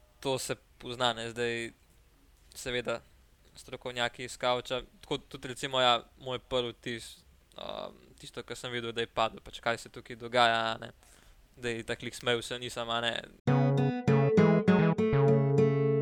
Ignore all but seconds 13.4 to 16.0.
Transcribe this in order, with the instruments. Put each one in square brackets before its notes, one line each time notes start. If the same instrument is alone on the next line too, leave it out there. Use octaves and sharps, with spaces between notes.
[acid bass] C#3 [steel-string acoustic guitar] B3
[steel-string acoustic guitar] B3
[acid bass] C#3 [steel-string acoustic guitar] A3
[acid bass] E3 [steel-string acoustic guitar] G#3
[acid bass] F#3 [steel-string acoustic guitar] G#3
[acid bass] D#3
E3
[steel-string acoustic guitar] A3
[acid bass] C#3
[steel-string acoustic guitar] A3
A3